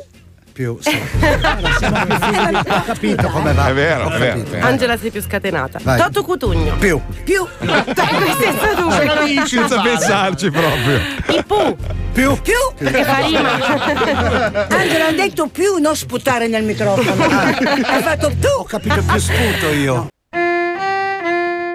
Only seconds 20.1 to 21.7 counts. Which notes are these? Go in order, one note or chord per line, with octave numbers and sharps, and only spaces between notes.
F4
G4
F4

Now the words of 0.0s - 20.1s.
Allora, siamo più. Ho capito come va. È vero, è vero, vero. Angela sei più scatenata. Vai. Toto Cutugno. Più. Più. Questi uno. Senza pensarci proprio. I Pooh. Più. Più. Perché fa rima. Angelo ha detto più, non sputare nel microfono. Hai fatto tu. Ho capito più sputo io.